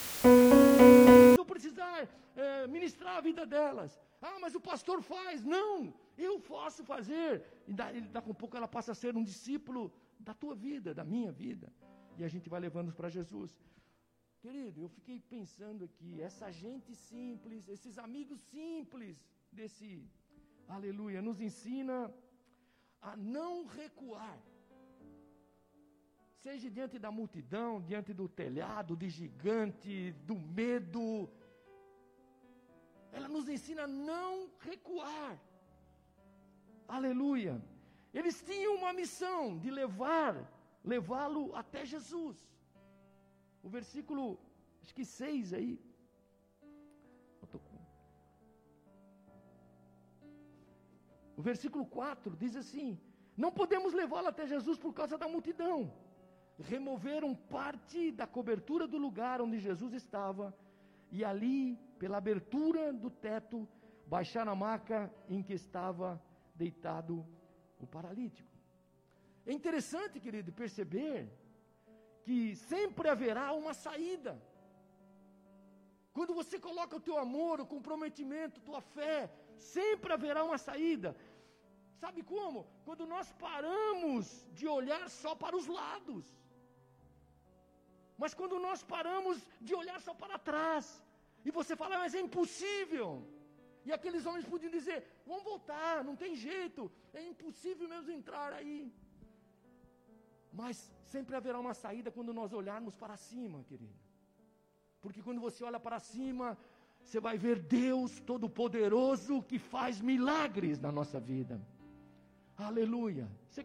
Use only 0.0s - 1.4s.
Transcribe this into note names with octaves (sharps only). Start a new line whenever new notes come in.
B3
C#4
B3
B3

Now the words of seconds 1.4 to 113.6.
eu precisar é, ministrar a vida delas. Ah, mas o pastor faz. Não, eu posso fazer. E daqui a pouco ela passa a ser um discípulo da tua vida, da minha vida. E a gente vai levando para Jesus. Querido, eu fiquei pensando aqui, essa gente simples, esses amigos simples desse aleluia, nos ensina a não recuar. Seja diante da multidão, diante do telhado, de gigante, do medo. Ela nos ensina a não recuar. Aleluia. Eles tinham uma missão de levar, levá-lo até Jesus. O versículo, acho que seis aí, O versículo 4 diz assim: Não podemos levá-lo até Jesus por causa da multidão. Removeram parte da cobertura do lugar onde Jesus estava, e ali, pela abertura do teto, baixaram a maca em que estava deitado o paralítico. É interessante, querido, perceber que sempre haverá uma saída. Quando você coloca o teu amor, o comprometimento, tua fé, sempre haverá uma saída. Sabe como? Quando nós paramos de olhar só para os lados. Mas quando nós paramos de olhar só para trás. E você fala, mas é impossível. E aqueles homens podiam dizer: vamos voltar, não tem jeito, é impossível mesmo entrar aí. Mas sempre haverá uma saída quando nós olharmos para cima, querido. Porque quando você olha para cima, você vai ver Deus Todo-Poderoso que faz milagres na nossa vida. Aleluia. Você